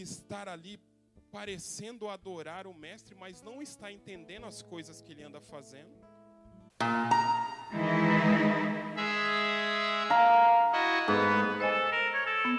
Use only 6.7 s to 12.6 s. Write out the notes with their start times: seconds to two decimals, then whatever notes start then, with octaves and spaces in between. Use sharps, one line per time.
6.80 A#2
7.11 A#5
7.73 D#3 E3 G#3 D#4 E4
8.97 G#3 G#4 E5
10.10 F5 A#5
10.72 E4 F#4 D#5
11.08 G#2 B3 B4
11.60 A4 C5 D#5 G#5
11.92 A#4
12.14 C#5
12.27 A4
12.45 B3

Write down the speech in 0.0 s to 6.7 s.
estar ali parecendo adorar o mestre, mas não está entendendo as coisas que ele anda fazendo.